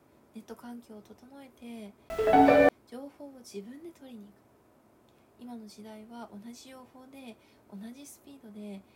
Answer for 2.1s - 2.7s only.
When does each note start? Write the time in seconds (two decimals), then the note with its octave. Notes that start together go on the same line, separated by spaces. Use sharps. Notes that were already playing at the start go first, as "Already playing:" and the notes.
Already playing: E5
2.19 A4
2.27 E5
2.33 C#4 F#5
2.48 B4 D5